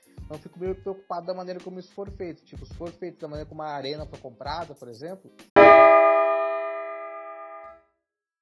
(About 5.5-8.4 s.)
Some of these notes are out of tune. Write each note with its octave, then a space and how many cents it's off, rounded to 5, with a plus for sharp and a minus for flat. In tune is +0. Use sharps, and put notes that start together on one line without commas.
E4 +0 G#4 -45 D5 +45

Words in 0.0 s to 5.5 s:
Então fico meio preocupado da maneira como isso for feito. Tipo, se for feito da maneira como a arena foi comprada, por exemplo.